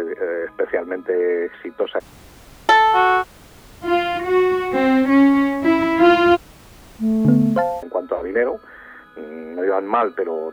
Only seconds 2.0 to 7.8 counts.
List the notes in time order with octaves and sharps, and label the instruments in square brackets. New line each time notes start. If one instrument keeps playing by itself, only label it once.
[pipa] A4
[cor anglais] F#4
[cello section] F4
F#4
C4
C#4
E4
F4
[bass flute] A3
[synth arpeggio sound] D3 B3
C5 F5 A5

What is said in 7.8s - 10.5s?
en cuanto a dinero. Mm, no iban mal, pero